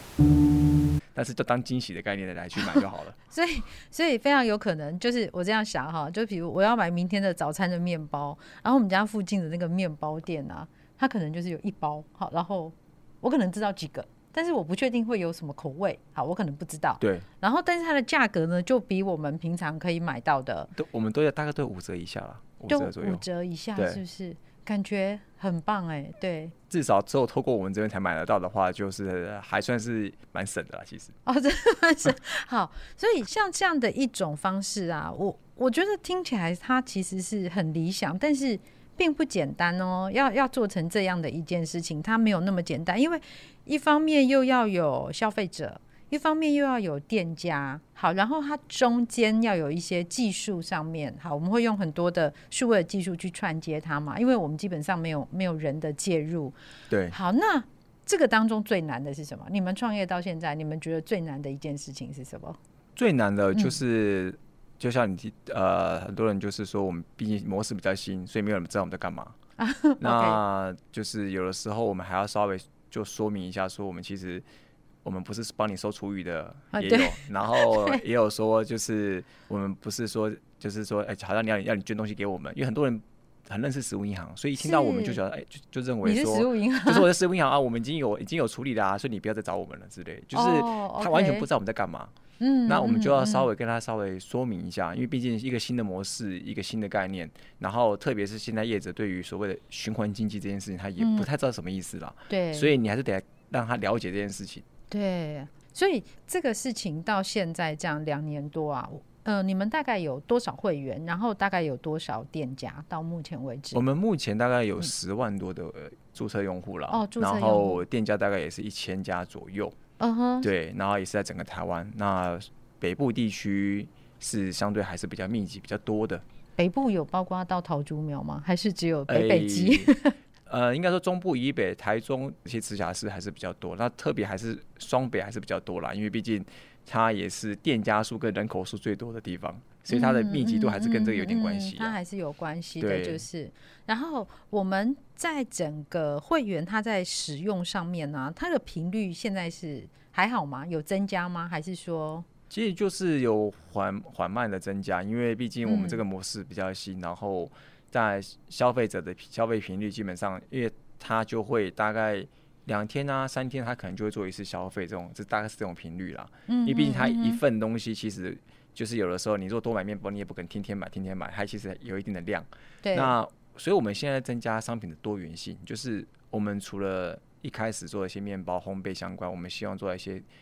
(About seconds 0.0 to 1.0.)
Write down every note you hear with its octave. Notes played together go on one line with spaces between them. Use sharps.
D#2 D3 D4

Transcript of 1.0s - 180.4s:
但是就当惊喜的概念的来去买就好了。所以，所以非常有可能就是我这样想哈，就比如我要买明天的早餐的面包，然后我们家附近的那个面包店啊，它可能就是有一包好，然后我可能知道几个，但是我不确定会有什么口味，好，我可能不知道。对。然后，但是它的价格呢，就比我们平常可以买到的，都我们都要大概都五折以下了，五折左右，五折以下是不是？感觉很棒哎、欸，对，至少之后透过我们这边才买得到的话，就是还算是蛮省的啦。其实哦，真的蛮省。好，所以像这样的一种方式啊，我我觉得听起来它其实是很理想，但是并不简单哦。要要做成这样的一件事情，它没有那么简单，因为一方面又要有消费者。一方面又要有店家好，然后它中间要有一些技术上面好，我们会用很多的数位的技术去串接它嘛，因为我们基本上没有没有人的介入。对，好，那这个当中最难的是什么？你们创业到现在，你们觉得最难的一件事情是什么？最难的就是，嗯、就像你提呃，很多人就是说，我们毕竟模式比较新，所以没有人知道我们在干嘛。那就是有的时候我们还要稍微就说明一下，说我们其实。我们不是帮你收厨余的，也有，然后也有说，就是我们不是说，就是说，哎，好像你要要你捐东西给我们，因为很多人很认识食物银行，所以一听到我们就觉得，哎，就就认为说， 就是我的食物银行。啊，我们已经有已经有处理啦，所以你不要再找我们了之类，就是他完全不知道我们在干嘛。嗯，那我们就要稍微跟他稍微说明一下，因为毕竟一个新的模式，一个新的概念，然后特别是现在业者对于所谓的循环经济这件事情，他也不太知道什么意思了。对，所以你还是得让他了解这件事情。对，所以这个事情到现在这样两年多啊，呃，你们大概有多少会员？然后大概有多少店家？到目前为止，我们目前大概有十万多的注册用户了。哦。然后店家大概也是一千家左右。嗯哼。对，然后也是在整个台湾。那北部地区是相对还是比较密集、比较多的。北部有包括到桃竹苗吗？还是只有北北基？欸呃，应该说中部以北，台中一些直辖市还是比较多。那特别还是双北还是比较多啦，因为毕竟它也是店家数跟人口数最多的地方，所以它的密集度还是跟这个有点关系，啊嗯嗯嗯。它还是有关系的，就是。然后我们在整个会员，它在使用上面呢，啊，它的频率现在是还好吗？有增加吗？还是说？其实就是有缓缓慢的增加，因为毕竟我们这个模式比较新，嗯、然后。在消费者的消费频率，基本上，因为他就会大概两天啊、三天，他可能就会做一次消费，这种这大概是这种频率啦。嗯，因为毕竟他一份东西，其实就是有的时候，你如果多买面包，你也不可能天天买，天天买，它其实有一定的量。对。那所以我们现在增加商品的多元性，就是我们除了一开始做一些面包烘焙相关，我们希望做一些